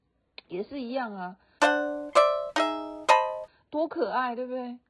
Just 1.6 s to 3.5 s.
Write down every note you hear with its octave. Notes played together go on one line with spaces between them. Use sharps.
D4 C5 F5 F#5
C5 D5 E5
D#4 G#4 E5
C5 D#5 A5 B5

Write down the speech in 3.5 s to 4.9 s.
多可爱，对不对？